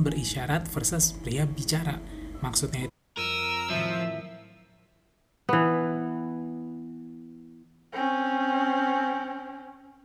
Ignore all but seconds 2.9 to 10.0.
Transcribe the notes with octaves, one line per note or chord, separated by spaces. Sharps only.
F2 A#4 E6 D#7
A2 D#3 F3 F#3 E5
E3 B3
C4 C#4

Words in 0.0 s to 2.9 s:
berisyarat versus pria bicara. Maksudnya